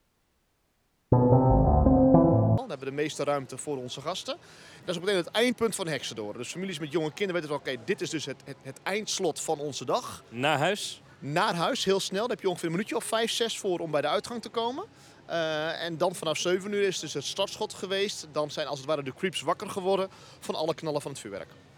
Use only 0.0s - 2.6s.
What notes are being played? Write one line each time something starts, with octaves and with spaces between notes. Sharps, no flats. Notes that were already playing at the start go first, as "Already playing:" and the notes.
B2
C3
G#1
D2
C4
E3
A2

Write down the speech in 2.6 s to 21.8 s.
Daar hebben we de meeste ruimte voor onze gasten. Dat is meteen het eindpunt van Heksendoren. Dus families met jonge kinderen weten wel, oké, dit is dus het, het, het eindslot van onze dag. Naar huis. Naar huis, heel snel. Daar heb je ongeveer een minuutje of vijf, zes voor om bij de uitgang te komen. Eh, en dan vanaf 7 uur is dus het startschot geweest. Dan zijn als het ware de creeps wakker geworden van alle knallen van het vuurwerk.